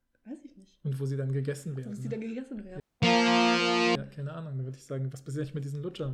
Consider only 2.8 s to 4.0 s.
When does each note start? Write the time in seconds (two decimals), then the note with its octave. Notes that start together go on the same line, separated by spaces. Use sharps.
3.03 F3 A#3
3.59 A#3